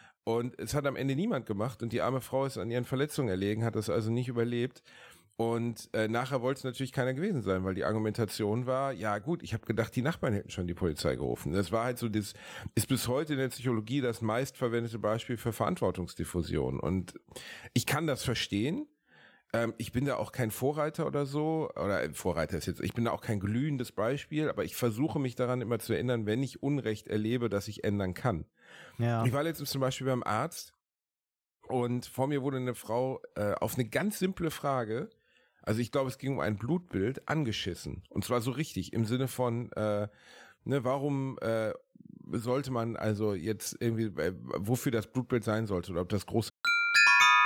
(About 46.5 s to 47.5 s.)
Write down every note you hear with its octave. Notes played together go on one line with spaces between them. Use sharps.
F6 D7
F6 G#6 A6 D#7
B5 C#6
B5 D#6 C#7